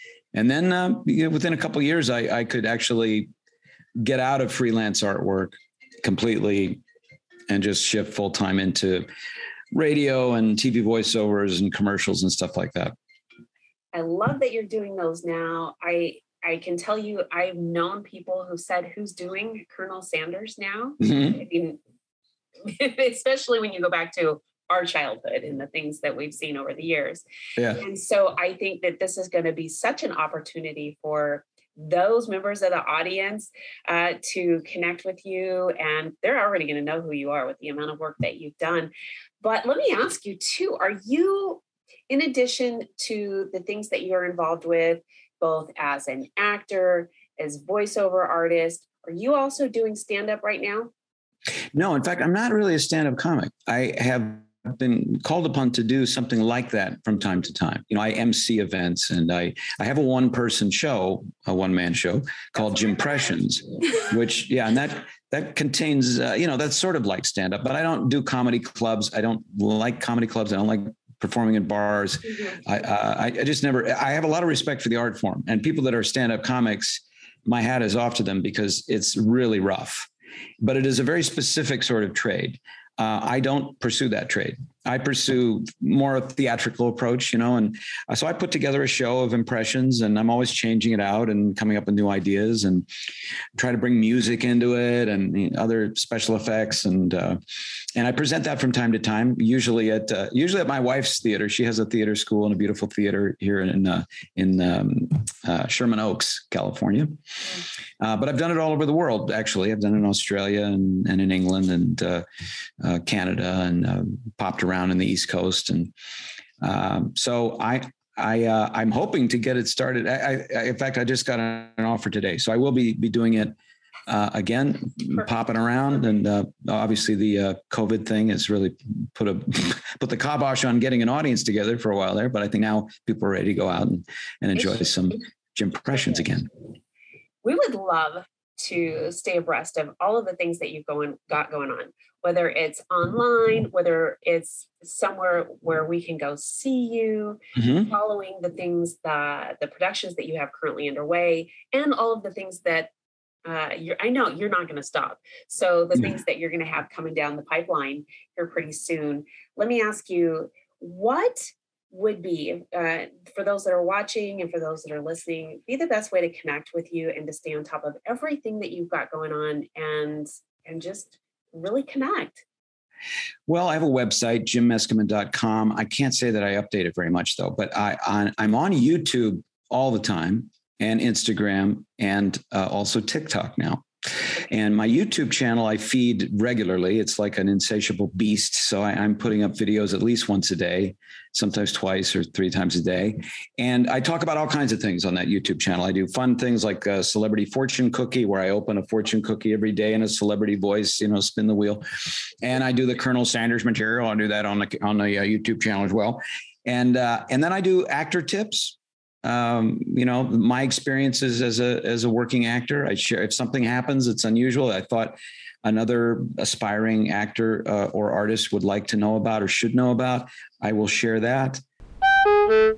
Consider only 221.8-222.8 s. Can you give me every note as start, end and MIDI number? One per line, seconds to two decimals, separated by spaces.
222.04 222.20 79
222.26 222.42 68
222.49 222.66 57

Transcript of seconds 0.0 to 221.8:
And then uh, you know, within a couple years, I, I could actually get out of freelance artwork completely and just shift full time into radio and TV voiceovers and commercials and stuff like that. I love that you're doing those now. I I can tell you, I've known people who said, "Who's doing Colonel Sanders now?" Mm-hmm. I mean, especially when you go back to our childhood and the things that we've seen over the years. Yeah. And so I think that this is going to be such an opportunity for those members of the audience uh, to connect with you, and they're already going to know who you are with the amount of work that you've done. But let me ask you too: Are you, in addition to the things that you're involved with? both as an actor, as voiceover artist. Are you also doing stand up right now? No, in fact, I'm not really a stand up comic. I have been called upon to do something like that from time to time. You know, I MC events and I I have a one person show, a one man show called Jimpressions, which yeah, and that that contains uh, you know that's sort of like stand up, but I don't do comedy clubs. I don't like comedy clubs. I don't like performing in bars. I, uh, I, I just never. I have a lot of respect for the art form and people that are stand up comics. My hat is off to them because it's really rough, but it is a very specific sort of trade. Uh, I don't pursue that trade. I pursue more a theatrical approach, you know, and uh, so I put together a show of impressions, and I'm always changing it out and coming up with new ideas, and try to bring music into it and you know, other special effects, and uh, and I present that from time to time. Usually at uh, usually at my wife's theater. She has a theater school and a beautiful theater here in uh, in um, uh, Sherman Oaks, California. but I've done it all over the world. Actually, I've done it in Australia and, and in England and Canada, and popped around around in the East Coast, and um, so I I uh, I'm hoping to get it started. I, I, in fact, I just got an offer today, so I will be be doing it uh, again, Perfect. popping around, and uh, obviously the uh, COVID thing has really put a put the kibosh on getting an audience together for a while there. But I think now people are ready to go out and, and enjoy some impressions again. We would love to stay abreast of all of the things that you've going got going on whether it's online whether it's somewhere where we can go see you mm-hmm. following the things that the productions that you have currently underway and all of the things that uh, you're, I know you're not going to stop. So the things that you're going to have coming down the pipeline here pretty soon. Let me ask you, what would be uh, for those that are watching and for those that are listening be the best way to connect with you and to stay on top of everything that you've got going on and and just really connect well, I have a website, jimmeskimen.com. I can't say that I update it very much though, but I, I I'm on YouTube all the time and Instagram and uh, also TikTok now. And my YouTube channel, I feed regularly. It's like an insatiable beast. So I, am putting up videos at least once a day, sometimes twice or three times a day. And I talk about all kinds of things on that YouTube channel. I do fun things like a celebrity fortune cookie, where I open a fortune cookie every day in a celebrity voice, you know, spin the wheel. And I do the Colonel Sanders material. I do that on the on the uh, YouTube channel as well. And uh, and then I do actor tips um, you know, my experiences as a as a working actor. I share if something happens, it's unusual. I thought another aspiring actor uh, or artist would like to know about or should know about. I will share that.